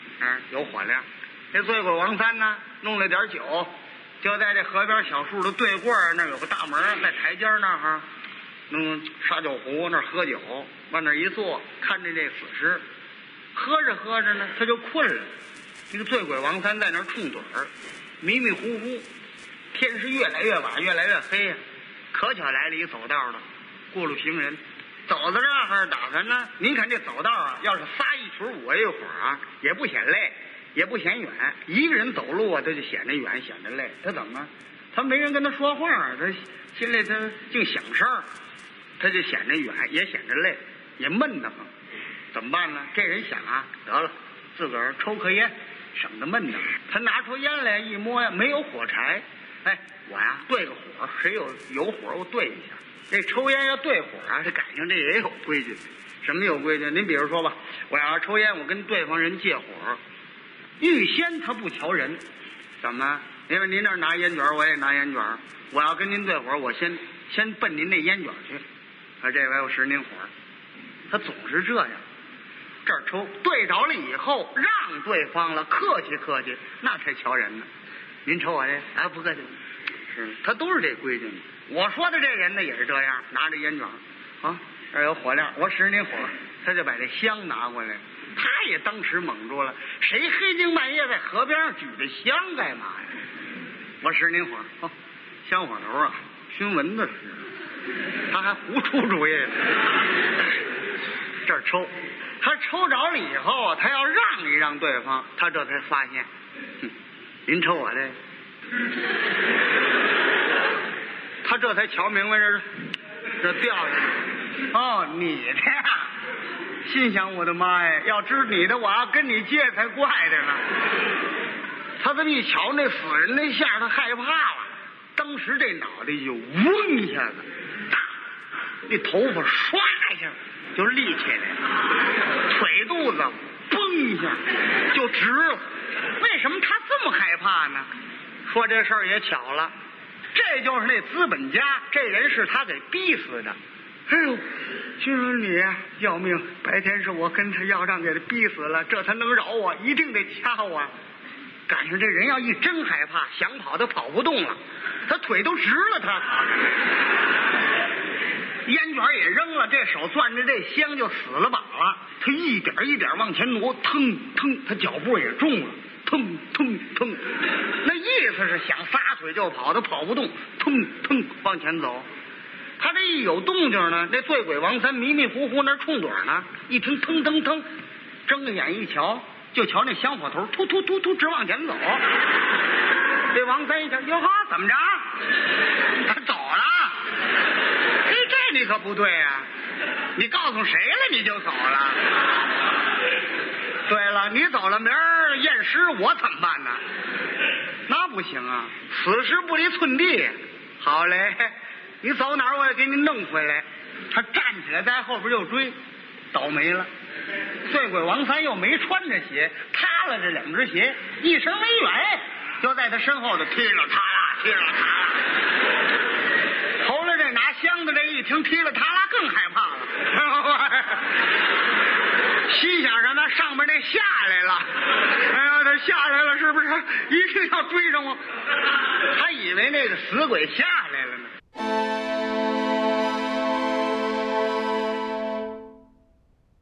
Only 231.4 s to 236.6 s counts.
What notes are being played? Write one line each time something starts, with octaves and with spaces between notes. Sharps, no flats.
A3 C4 E4 A4 A5
B5
B5
C6
B5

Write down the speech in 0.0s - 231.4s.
嗯，有火亮。这醉鬼王三呢，弄了点酒，就在这河边小树的对过那有个大门，在台阶那儿哈，弄沙酒壶那儿喝酒，往那儿一坐，看着这死尸，喝着喝着呢，他就困了。这个醉鬼王三在那儿冲盹儿，迷迷糊糊，天是越来越晚，越来越黑呀、可巧来了一走道的过路行人，走到这儿打算呢。您看这走道啊，要是仨一群舞一会儿啊，也不显累，也不显远。一个人走路啊，他就显得远，显得累。他怎么？他没人跟他说话，他心里他净想事儿，他就显得远，也显得累，也闷得慌。怎么办呢？这人想啊，得了，自个儿抽颗烟，省得闷得慌。他拿出烟来一摸呀，没有火柴。哎，我呀对个火，谁有有火我对一下。这抽烟要对火啊，这感情这也有规矩。什么有规矩？您比如说吧，我要是抽烟，我跟对方人借火，预先他不瞧人，怎么？因为您那儿拿烟卷，我也拿烟卷，我要跟您对火，我先先奔您那烟卷去。啊，这回我使您火，他总是这样。这儿抽对着了以后，让对方了，客气客气，那才瞧人呢。您瞅我这，啊，不客气，是他都是这规矩。我说的这人呢，也是这样，拿着烟卷，啊，这有火亮，我使您火，他就把这香拿过来，他也当时蒙住了。谁黑更半夜在河边上举着香干嘛呀？我使您火，哦，香火头啊，熏蚊子使，他还胡出主意。这儿抽，他抽着了以后，他要让一让对方，他这才发现，哼，您抽我这，他这才瞧明白这是这掉下去。哦，你的呀，心想我的妈呀，要知你的，我要跟你借才怪的呢。他这么一瞧那死人那下，他害怕了，当时这脑袋就嗡一下子，大，那头发唰一下就立起来了，腿肚子嘣一下就直了。为什么他这么害怕呢？说这事儿也巧了，这就是那资本家，这人是他给逼死的。哎呦，听说你要命！白天是我跟他要账给他逼死了，这才能饶我，一定得掐我。赶上这人要一真害怕，想跑他跑不动了，他腿都直了，他。烟卷也扔了，这手攥着这香就死了把了。他一点一点往前挪，腾腾，他脚步也重了，腾腾腾。那意思是想撒腿就跑，他跑不动，腾腾往前走。他这一有动静呢，那醉鬼王三迷迷糊糊那冲盹呢，一听腾腾腾，睁着眼一瞧，就瞧那香火头突突突突直往前走。这王三一想，哟呵，怎么着？他走了？哎，这你可不对呀、你告诉谁了你就走了？对了，你走了，明儿验尸我怎么办呢？那不行啊，此时不离寸地。好嘞，你走哪儿我也给你弄回来。他站起来在后边又追，倒霉了。醉鬼王三又没穿着鞋，塌了这两只鞋，一声没远，就在他身后头踢了他啦，踢了他啦。头来这拿箱子这一听踢了他啦，更害怕了。心想什么？上面那下来了，哎呀，他下一定要追上我？他以为那个死鬼下来了呢。